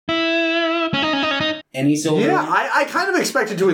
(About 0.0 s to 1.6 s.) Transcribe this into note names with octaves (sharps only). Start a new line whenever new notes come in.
E4
C#4
D#4
C#4
D#4
C#4
D#4